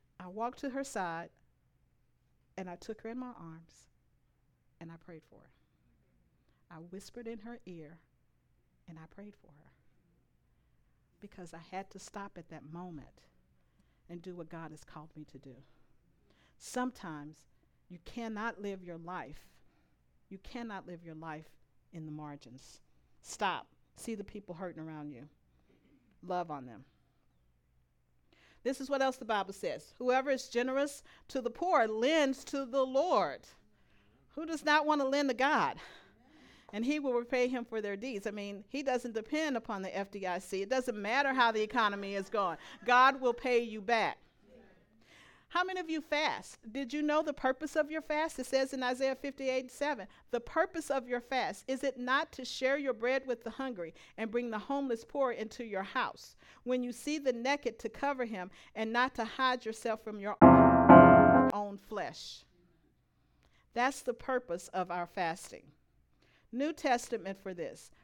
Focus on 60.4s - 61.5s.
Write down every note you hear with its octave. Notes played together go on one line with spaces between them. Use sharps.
E2 C3 F3
E2 C3 F3
C4